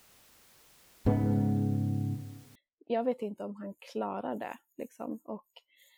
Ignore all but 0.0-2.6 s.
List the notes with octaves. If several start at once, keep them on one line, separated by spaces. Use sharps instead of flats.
G#2 C#3 B3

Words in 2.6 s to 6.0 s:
jag vet inte om han klarar det. Liksom. Och